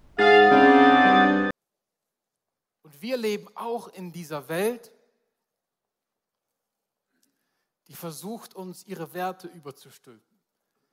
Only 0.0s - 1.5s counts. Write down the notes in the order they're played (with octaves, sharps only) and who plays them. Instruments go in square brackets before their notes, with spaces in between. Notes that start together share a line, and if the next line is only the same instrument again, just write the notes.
[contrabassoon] G#2 [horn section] G#4 F5 [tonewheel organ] F#5 D#6 A6
[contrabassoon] C#3 [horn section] C4 D4 D#4
[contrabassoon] G2